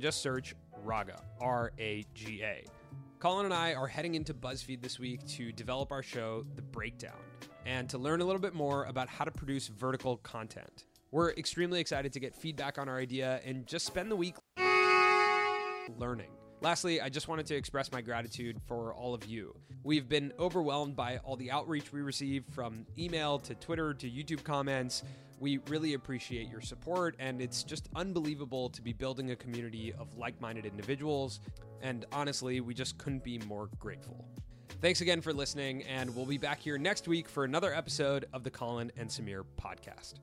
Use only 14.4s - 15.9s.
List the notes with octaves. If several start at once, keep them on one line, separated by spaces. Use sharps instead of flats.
F#4 G#4